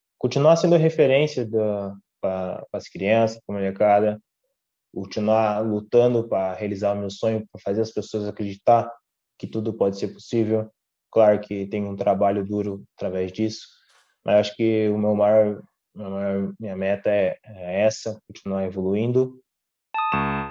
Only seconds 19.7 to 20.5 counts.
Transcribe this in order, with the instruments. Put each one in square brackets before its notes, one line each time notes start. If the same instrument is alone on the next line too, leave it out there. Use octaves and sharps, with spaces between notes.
[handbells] A5 D#6
[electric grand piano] C#2 C#6 E7